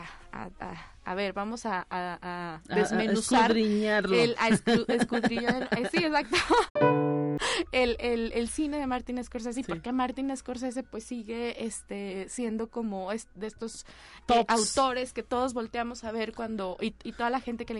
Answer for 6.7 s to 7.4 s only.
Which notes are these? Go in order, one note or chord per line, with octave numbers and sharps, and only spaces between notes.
D5
D3 B4